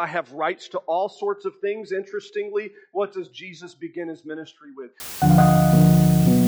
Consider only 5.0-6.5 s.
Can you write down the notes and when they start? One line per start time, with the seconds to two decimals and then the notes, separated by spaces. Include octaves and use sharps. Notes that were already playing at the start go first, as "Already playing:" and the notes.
5.22 D2 D3 F3 F#5
5.30 F5
5.38 D#5 F#5
5.73 D2 D3 F3 A#3
6.24 B2 F#3 B3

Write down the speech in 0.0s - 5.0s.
I have rights to all sorts of things. Interestingly, what does Jesus begin his ministry with?